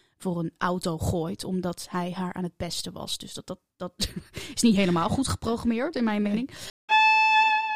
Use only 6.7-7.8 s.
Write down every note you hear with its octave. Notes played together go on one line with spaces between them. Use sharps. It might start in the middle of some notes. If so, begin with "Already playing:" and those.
A5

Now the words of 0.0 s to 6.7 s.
voor een auto gooit, omdat hij haar aan het pesten was. Dus dat, dat, dat is niet helemaal goed geprogrammeerd, in mijn mening.